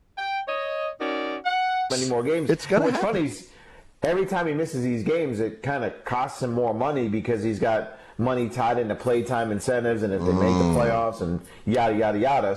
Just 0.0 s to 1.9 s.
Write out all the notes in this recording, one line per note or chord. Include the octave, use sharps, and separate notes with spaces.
G5
C#5 D#5
C#4 D#4 F#4 A#4 D5
F#5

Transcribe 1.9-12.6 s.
many more games. It's gonna What's happen. funny is every time he misses these games, it kind of costs him more money because he's got money tied into playtime incentives, and if they make Mm. the playoffs, and yada yada yada.